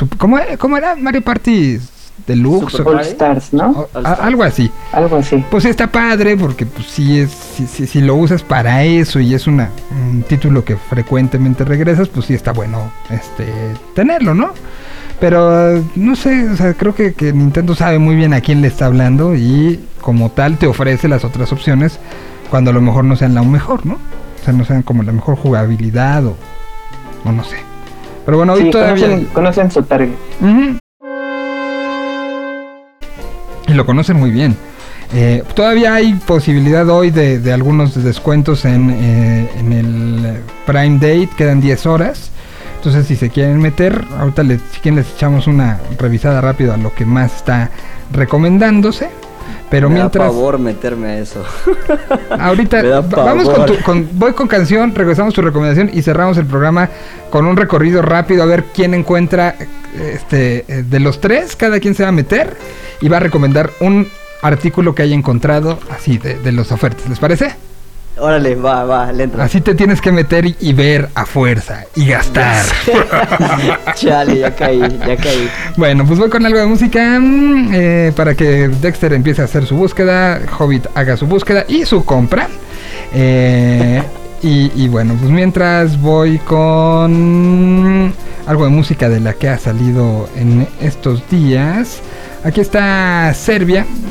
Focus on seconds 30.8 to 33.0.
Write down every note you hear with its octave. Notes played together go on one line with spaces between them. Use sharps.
C#4 C5